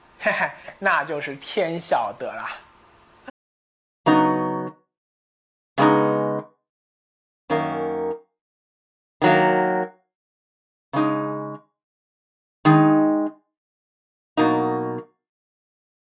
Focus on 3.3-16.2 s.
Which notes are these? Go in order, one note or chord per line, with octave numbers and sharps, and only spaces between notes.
C#3 F#3 B3 D#4
C#3 G#3 B3 D#4
F#2 D#3 A#3 C#4
D#3 F#3 A#3
C#3 G#3 D#4
D#3 G#3 D#4
B2 F#3 A#3 D#4